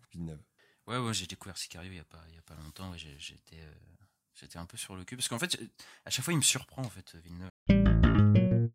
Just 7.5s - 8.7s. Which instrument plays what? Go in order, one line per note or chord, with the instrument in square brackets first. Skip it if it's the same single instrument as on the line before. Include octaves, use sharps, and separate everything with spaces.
[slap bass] A1 G3
A1
A1
G#2
A#2 F#3
A#2